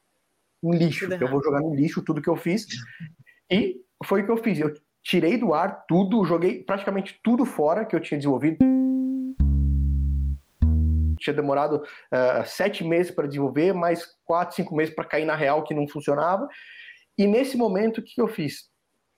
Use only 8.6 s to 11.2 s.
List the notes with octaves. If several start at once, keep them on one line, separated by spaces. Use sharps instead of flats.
C4
C#2
D#2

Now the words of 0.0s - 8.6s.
um lixo. Eu vou jogar no lixo tudo que eu fiz. E foi o que eu fiz. Eu tirei do ar tudo, joguei praticamente tudo fora que eu tinha desenvolvido.